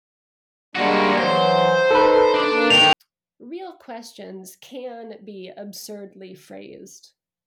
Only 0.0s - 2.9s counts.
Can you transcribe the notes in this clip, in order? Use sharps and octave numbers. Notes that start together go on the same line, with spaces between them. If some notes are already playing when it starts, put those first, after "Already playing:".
G3 G#3 A#3 D4 F#4
E3 F#3 C5
D#4 A4 B4
D4
A#3
D#3 G5 F7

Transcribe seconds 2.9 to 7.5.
real questions can be absurdly phrased